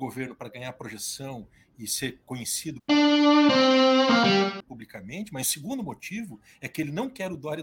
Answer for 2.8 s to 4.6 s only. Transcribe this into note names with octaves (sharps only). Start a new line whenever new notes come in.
D4
C4
A#3
G3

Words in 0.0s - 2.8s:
governo para ganhar projeção e ser conhecido